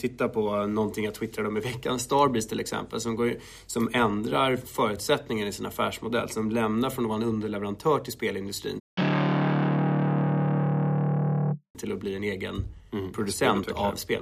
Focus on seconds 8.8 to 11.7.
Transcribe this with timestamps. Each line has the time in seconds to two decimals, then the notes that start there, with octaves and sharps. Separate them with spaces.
8.98 D3 F#3